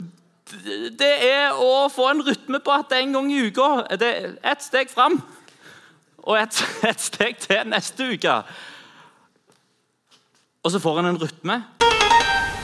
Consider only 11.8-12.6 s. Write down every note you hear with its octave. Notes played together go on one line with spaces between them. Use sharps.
A#4
A4
G#4
A#5
G5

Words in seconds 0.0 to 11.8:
Det er å få en rytme på at en gang i uka det ett steg fram og ett et steg til neste uke. Og så får en en rytme